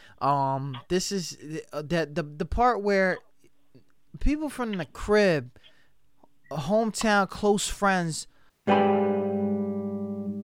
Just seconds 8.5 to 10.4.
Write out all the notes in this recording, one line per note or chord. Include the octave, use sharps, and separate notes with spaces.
G#2 G3 B4 G5 G#5 B5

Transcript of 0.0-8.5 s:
um this is uh, that the the part where people from the crib hometown close friends